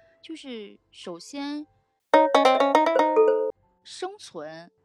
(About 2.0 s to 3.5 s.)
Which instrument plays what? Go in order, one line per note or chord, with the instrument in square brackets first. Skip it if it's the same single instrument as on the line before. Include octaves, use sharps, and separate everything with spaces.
[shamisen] D#4 [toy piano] C#5
[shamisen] C#4 [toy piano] D#5
[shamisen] C4
[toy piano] E5
[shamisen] C#4
D#4
E4
[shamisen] D#4 [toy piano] C5
[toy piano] A4
C5